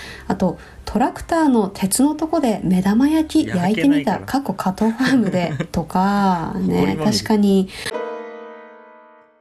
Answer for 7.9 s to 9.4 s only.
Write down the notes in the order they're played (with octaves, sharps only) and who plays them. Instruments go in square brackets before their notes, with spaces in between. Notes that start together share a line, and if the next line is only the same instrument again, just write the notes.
[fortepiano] A3 A#3 D#4 B4